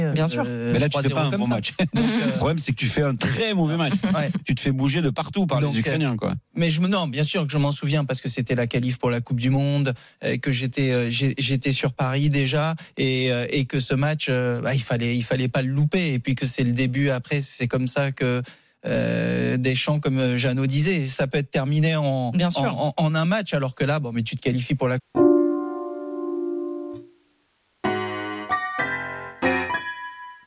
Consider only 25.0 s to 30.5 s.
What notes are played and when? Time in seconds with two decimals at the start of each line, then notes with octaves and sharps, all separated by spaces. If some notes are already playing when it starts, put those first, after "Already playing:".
25.15 D4 F4 F#4
27.84 G#2 F#4
28.49 F#5 D6 A#6
28.78 F1 G6 A6 B6
29.42 F2 C4 F#4 A#6 D7 D#7
29.70 B5 G#6